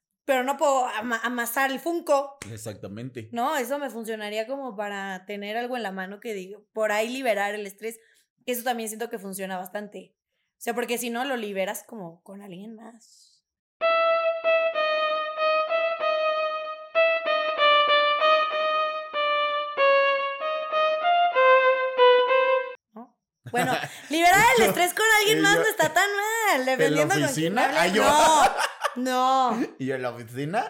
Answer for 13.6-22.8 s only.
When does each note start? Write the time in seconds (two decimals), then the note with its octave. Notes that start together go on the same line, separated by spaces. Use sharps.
13.81 E5
14.45 E5
14.75 D#5
15.38 D#5
15.69 E5
16.01 D#5
16.95 E5
17.27 D#5
17.58 D5
17.89 D5
18.21 D#5
18.52 D#5
19.15 D5
19.78 C#5
20.41 D#5
20.72 D#5
21.03 F5
21.34 C5
21.97 B4
22.29 C5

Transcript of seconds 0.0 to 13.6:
pero no puedo ama- amasar el Funko. Exactamente. No, eso me funcionaría como para tener algo en la mano que digo, por ahí liberar el estrés. Que eso también siento que funciona bastante. O sea, porque si no, lo liberas como con alguien más,